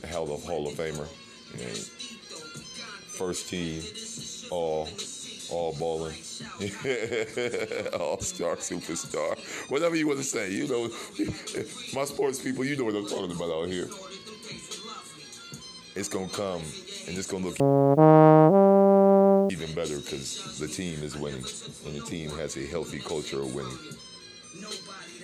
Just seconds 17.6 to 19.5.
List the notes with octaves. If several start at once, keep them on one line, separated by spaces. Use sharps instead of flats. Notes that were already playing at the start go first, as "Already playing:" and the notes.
Already playing: C#3
D#3
G3